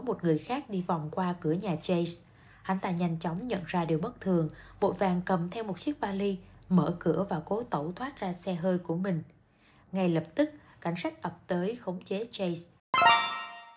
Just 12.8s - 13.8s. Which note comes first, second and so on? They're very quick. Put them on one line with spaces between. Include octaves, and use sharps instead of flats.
C6 E6 F5 A#5 D6